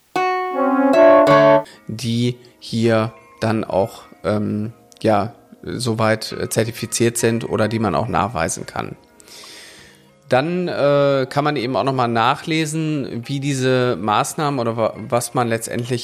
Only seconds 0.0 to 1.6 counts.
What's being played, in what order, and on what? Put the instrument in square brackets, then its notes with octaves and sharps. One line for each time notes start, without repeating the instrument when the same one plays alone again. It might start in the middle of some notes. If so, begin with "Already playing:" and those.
[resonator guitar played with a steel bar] F#4
[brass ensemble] C4 C#4
[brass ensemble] D4 F4 C#5 [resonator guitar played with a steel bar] E5
[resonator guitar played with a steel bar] D3 A3 [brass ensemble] C#5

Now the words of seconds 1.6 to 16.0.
die hier dann auch ähm, ja soweit zertifiziert sind oder die man auch nachweisen kann. Dann äh, kann man eben auch nochmal nachlesen, wie diese Maßnahmen oder was man letztendlich